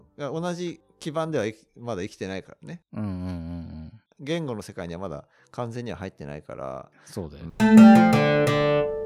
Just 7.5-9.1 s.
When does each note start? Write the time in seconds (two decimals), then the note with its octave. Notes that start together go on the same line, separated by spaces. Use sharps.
7.60 A3
7.77 G3
7.95 F3
8.13 D3
8.47 D3